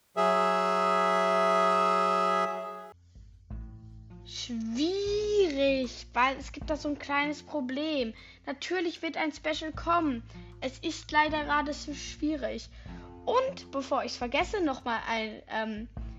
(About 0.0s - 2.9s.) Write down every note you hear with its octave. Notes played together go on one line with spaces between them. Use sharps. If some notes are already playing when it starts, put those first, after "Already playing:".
F#3 G#4 E5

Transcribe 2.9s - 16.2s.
Schwierig, weil es gibt da so ein kleines Problem. Natürlich wird ein Special kommen. Es ist leider gerade so schwierig. Und bevor ich es vergesse, nochmal ein ähm,